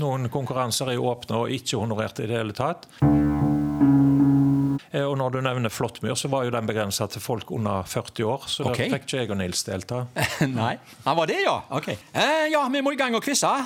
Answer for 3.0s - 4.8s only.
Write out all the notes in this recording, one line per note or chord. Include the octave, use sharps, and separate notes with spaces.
D2
D2
C#3
C#3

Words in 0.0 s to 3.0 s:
Noen konkurranser er åpne og ikke honorert i det hele tatt.